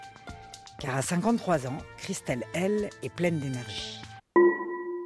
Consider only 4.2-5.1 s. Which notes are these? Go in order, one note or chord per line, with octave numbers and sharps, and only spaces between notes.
F4